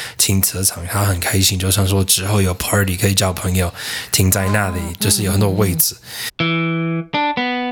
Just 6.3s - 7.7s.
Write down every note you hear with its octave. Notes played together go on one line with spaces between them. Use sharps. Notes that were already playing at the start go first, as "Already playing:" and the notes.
E3
D4
B3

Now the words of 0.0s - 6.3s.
停车场，他很开心，就想说之后有 party 可以叫朋友 停在那里，就是有很多位置。